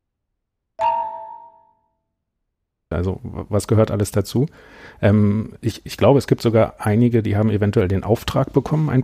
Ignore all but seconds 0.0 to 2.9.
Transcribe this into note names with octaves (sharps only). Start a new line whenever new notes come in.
E5 A5 A#5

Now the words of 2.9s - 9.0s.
Also was gehört alles dazu? Ähm, ich, ich glaube, es gibt sogar einige, die haben eventuell den Auftrag bekommen, einen